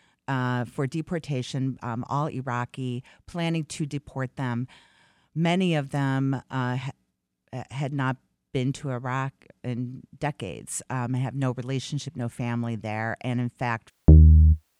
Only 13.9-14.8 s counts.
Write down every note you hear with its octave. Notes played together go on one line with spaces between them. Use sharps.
D#2